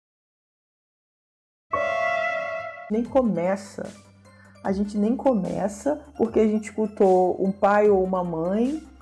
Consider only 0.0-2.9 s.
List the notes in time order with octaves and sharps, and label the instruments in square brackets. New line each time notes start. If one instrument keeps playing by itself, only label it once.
[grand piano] C#5 D5 C#6 [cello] E5 F5